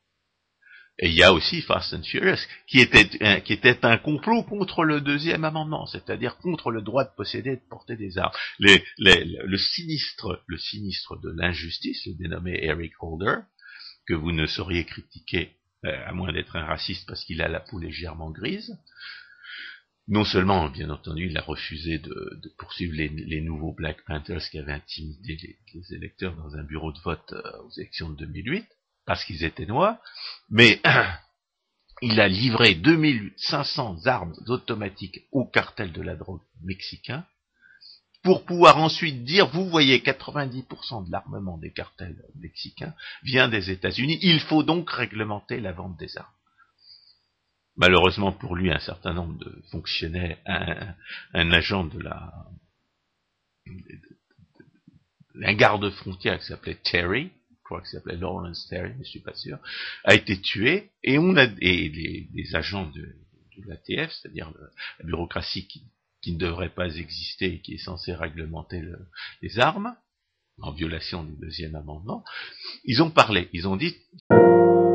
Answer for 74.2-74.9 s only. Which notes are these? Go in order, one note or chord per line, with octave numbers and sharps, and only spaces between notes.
G2 F3 A#4